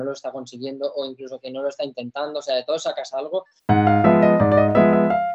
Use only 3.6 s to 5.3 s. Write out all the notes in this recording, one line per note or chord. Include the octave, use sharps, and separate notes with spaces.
G#2 F#5
F5
F3 G#3 B3 E5
D#5
G#2 D5
D5
D#5
D#5
F3 G#3 B3 E5
E5
F5